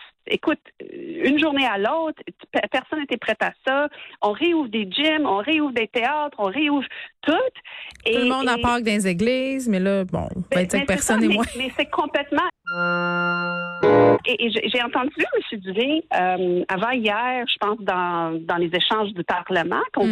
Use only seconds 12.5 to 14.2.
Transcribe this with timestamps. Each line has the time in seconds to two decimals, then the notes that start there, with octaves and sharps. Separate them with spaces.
12.67 F3 F6
13.83 A#2 G#3 A#3 D4 B4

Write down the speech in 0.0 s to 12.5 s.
écoute, une journée à l'autre, personne n'était prêt à ça. On réouvre des gyms, on réouvre des théâtres, on réouvre tout. Et, tout le monde en parle dans les églises, mais là, bon, ben, personne n'est moins. Mais, c'est complètement.